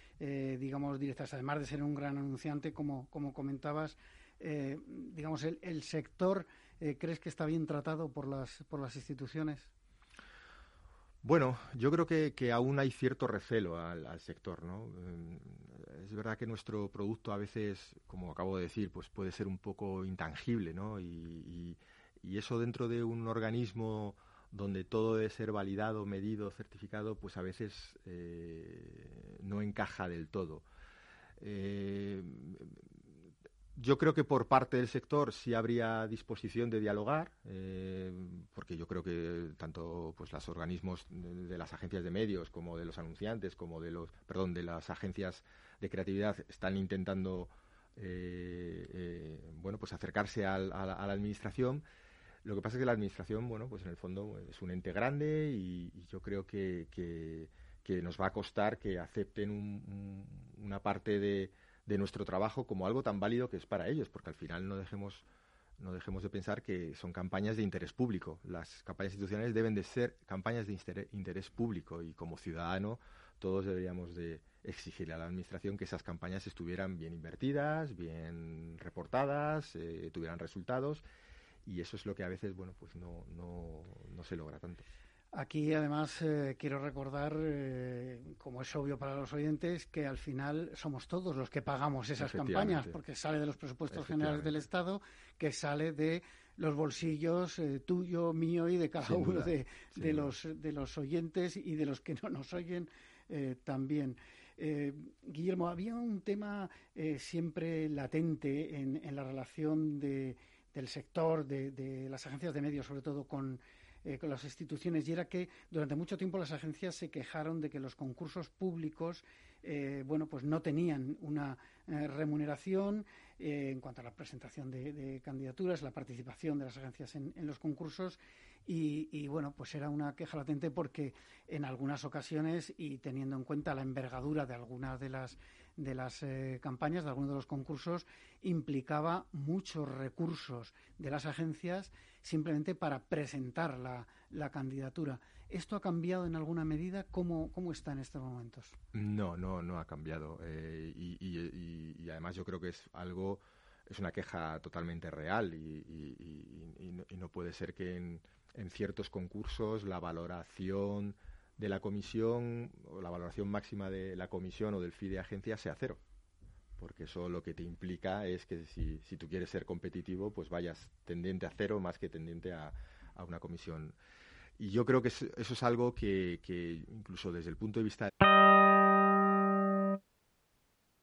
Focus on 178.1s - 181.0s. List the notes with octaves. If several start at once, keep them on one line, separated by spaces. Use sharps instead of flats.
G3 D#5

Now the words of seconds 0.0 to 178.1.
eh, digamos, directas, además de ser un gran anunciante, como, comentabas, eh, digamos, el, sector, eh, ¿crees que está bien tratado por las, por las instituciones? Bueno, yo creo que, aún hay cierto recelo al, sector, ¿no? Es verdad que nuestro producto a veces, como acabo de decir, pues puede ser un poco intangible, ¿no? y eso dentro de un organismo donde todo debe ser validado, medido, certificado, pues a veces eh, no encaja del todo. Eh, yo creo que por parte del sector sí habría disposición de dialogar, eh, porque yo creo que tanto pues los organismos de, las agencias de medios como de los anunciantes, como de los, perdón, de las agencias de creatividad están intentando bueno pues acercarse a la administración lo que pasa es que la administración, bueno, pues en el fondo es un ente grande y, yo creo que, que, nos va a costar que acepten una parte de, nuestro trabajo como algo tan válido que es para ellos, porque al final no dejemos no dejemos de pensar que son campañas de interés público. Las campañas institucionales deben de ser campañas de interés público y como ciudadano todos deberíamos de exigirle a la administración que esas campañas estuvieran bien invertidas, bien reportadas, eh, tuvieran resultados y eso es lo que a veces, bueno, pues no, no, no se logra tanto. Aquí, además, eh, quiero recordar, eh, como es obvio para los oyentes, que al final somos todos los que pagamos esas campañas, porque sale de los presupuestos generales del Estado, que sale de los bolsillos eh, tuyo, mío y de cada uno de, de los, de los oyentes y de los que no nos oyen también. Guillermo, había un tema siempre latente en, la relación de, del sector, de, de las agencias de medios, sobre todo con eh, con las instituciones y era que durante mucho tiempo las agencias se quejaron de que los concursos públicos eh, bueno pues no tenían una eh, remuneración en cuanto a la presentación de, candidaturas la participación de las agencias en, los concursos y, bueno pues era una queja latente porque en algunas ocasiones y teniendo en cuenta la envergadura de algunas de las de las campañas de algunos de los concursos implicaba muchos recursos de las agencias simplemente para presentar la, candidatura. ¿Esto ha cambiado en alguna medida? ¿Cómo, cómo está en estos momentos? No, no, no ha cambiado. Eh, y, además yo creo que es algo, es una queja totalmente real y, no, puede ser que en, ciertos concursos la valoración de la comisión o la valoración máxima de la comisión o del FI de agencia sea cero porque eso lo que te implica es que si, si tú quieres ser competitivo, pues vayas tendiente a cero más que tendiente a una comisión. Y yo creo que eso es algo que, que, incluso desde el punto de vista